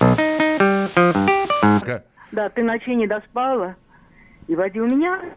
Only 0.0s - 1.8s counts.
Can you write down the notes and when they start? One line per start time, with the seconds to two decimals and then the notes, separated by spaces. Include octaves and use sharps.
0.01 B1
0.18 D#4
0.40 D#4
0.60 G3
0.97 F3
1.15 G2
1.28 G4
1.50 D5
1.63 G#2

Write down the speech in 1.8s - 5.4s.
ка- Да, ты ночей не доспала. И водил меня,